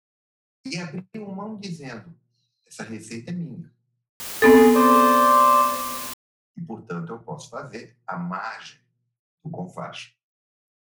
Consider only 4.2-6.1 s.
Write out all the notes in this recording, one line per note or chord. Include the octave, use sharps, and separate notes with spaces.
B3 C4 G#4 A4
C5 D5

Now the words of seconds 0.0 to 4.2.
E abriam mão dizendo: essa receita é minha.